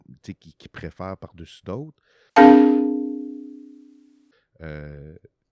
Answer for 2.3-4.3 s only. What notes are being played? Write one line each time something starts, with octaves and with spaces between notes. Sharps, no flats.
C4 D4 G#4 A#4 F5 A5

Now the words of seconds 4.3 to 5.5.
Euh,